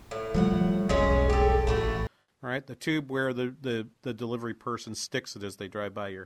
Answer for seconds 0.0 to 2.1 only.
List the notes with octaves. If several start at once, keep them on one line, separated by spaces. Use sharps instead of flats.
A2
A2 F3 G3 A3 G#4 F#5
E1 B1 G#3 C#4 G#4
G4 A4
A1 A3 E4 F#4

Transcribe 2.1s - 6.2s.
right? The tube where the the, the delivery person sticks it as they drive by your